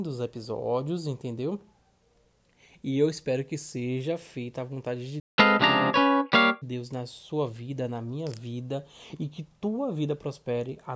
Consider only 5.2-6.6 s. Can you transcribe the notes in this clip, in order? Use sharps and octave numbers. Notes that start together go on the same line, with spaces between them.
G#3 C4 A4 B4 D#5 F5
C#2 C3 F3 D4 G#4 A#5
C#4 B4 C#5
G3 A#3 C#5 F5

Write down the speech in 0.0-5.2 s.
dos episódios, entendeu? E eu espero que seja feita a vontade de